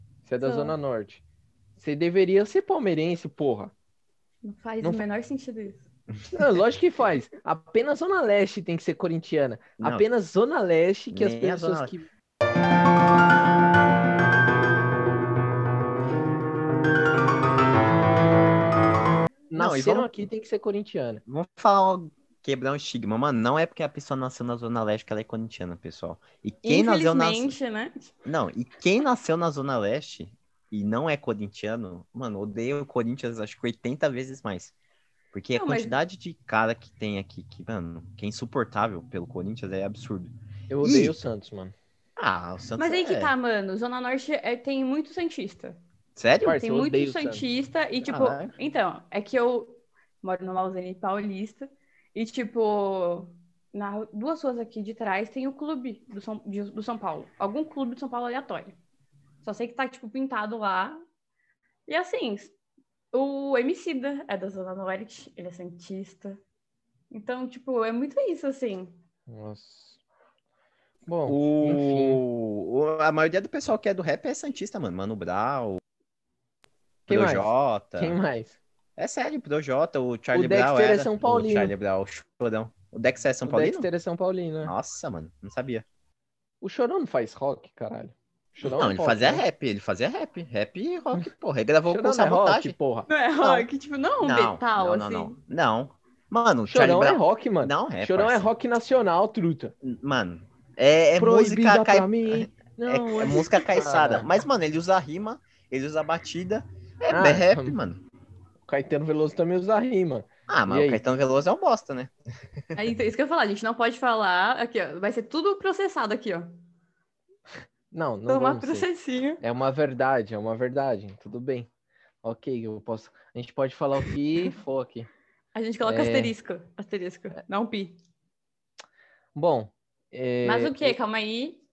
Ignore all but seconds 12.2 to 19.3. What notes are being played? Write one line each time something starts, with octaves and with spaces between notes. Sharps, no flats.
A#2 D5
F3
G5
F3
F3 C#6
D6
F3
D6
F3 F6
F3 F#6
F3
F3
A#2 F#6
F3
F3
B2 G6
B2 G6
B2 G6
B2 G6
B2
B2
B2
B2
B2
B2
B2
B2
C3
D#3
D#3
D#3
D#3
C3
D#3 G6
D#3 F#6
F6
C3 D6
C3 C#6
C3 D#6
C3 E6
A2
E3
A2
E3
A2
E3
E3
D#6
A2
D#6
A2 C#6
E3 C6